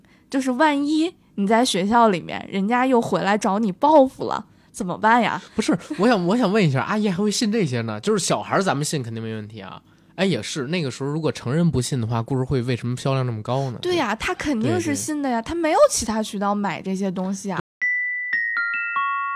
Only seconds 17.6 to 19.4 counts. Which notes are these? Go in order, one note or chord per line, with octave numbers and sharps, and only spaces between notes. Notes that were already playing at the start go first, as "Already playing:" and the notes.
B6
A#6
F6
E7
C#6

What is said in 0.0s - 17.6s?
就是万一你在学校里面，人家又回来找你报复了，怎么办呀？不是，我想我想问一下，阿姨还会信这些呢？就是小孩儿咱们信肯定没问题啊。哎，也是那个时候，如果成人不信的话，故事会为什么销量那么高呢？对呀、他肯定是信的呀，他没有其他渠道买这些东西啊。